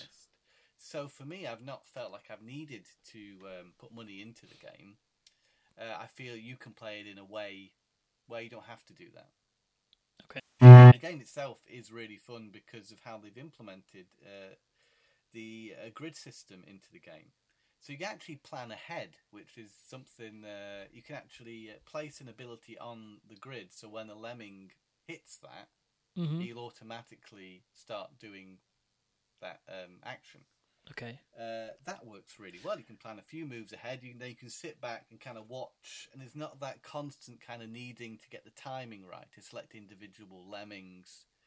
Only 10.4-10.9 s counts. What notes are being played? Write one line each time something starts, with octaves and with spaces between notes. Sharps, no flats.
B2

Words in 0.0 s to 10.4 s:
be honest. So for me, I've not felt like I've needed to um, put money into the game. Uh, I feel you can play it in a way where you don't have to do that. Okay.